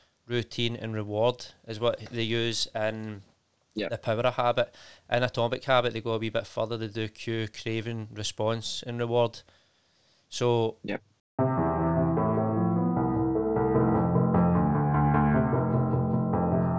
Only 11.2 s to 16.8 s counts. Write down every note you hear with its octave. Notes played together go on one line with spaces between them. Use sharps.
C3
E2
E3
C3
A2
A2
F3
B3
C2
C2
A3
C2
F1
F2
F1
F2
D2
D2
D2
D2
C3
F1
F1
F1
F1
F2
C3